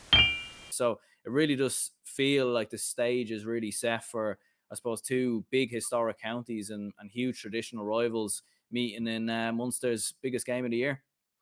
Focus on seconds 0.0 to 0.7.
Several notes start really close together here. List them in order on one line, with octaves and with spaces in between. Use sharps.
G7 D7 F7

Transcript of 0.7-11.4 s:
so it really does feel like the stage is really set for, I suppose, two big historic counties and, and huge traditional rivals meeting in uh, Munster's biggest game of the year.